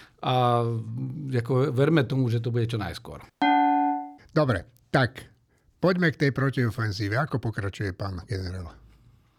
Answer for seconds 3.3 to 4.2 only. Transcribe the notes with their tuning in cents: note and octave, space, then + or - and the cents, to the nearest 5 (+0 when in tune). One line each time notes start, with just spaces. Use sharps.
D4 -45 F#5 +0 A5 +0